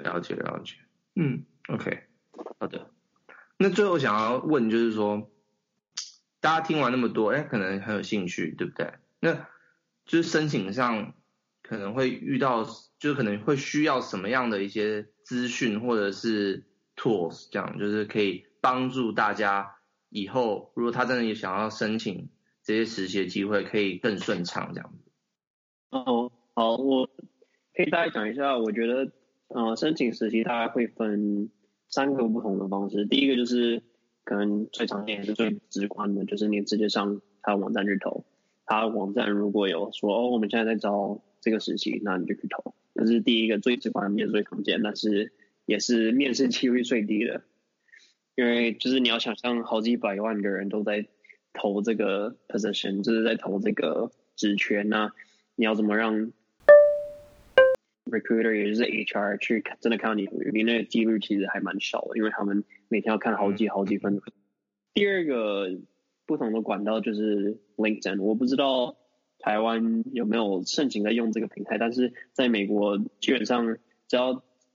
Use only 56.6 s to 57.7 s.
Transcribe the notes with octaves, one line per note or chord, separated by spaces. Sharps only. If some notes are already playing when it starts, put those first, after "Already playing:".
D5
C5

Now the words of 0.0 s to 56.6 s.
了解了解，嗯。OK，好的。那最后想要问就是说，大家听完那么多，哎，可能很有兴趣，对不对？那就是申请上 可能会遇到，就是可能会需要什么样的一些资讯或者是 tools，这样就是可以帮助大家 以后，如果他真的也想要申请这些实习的机会，可以更顺畅这样子。哦，好，我可以大概讲一下，我觉得，呃，申请实习大概会分。三个不同的方式，第一个就是可能最常见也是最直观的，就是你直接上他的网站去投。他网站如果有说哦，我们现在在招这个实习，那你就去投。这是第一个最直观、也最常见，但是也是面试几率最低的。因为就是你要想象好几百万个人都在 投这个 position，就是在投这个职缺，那 你要怎么让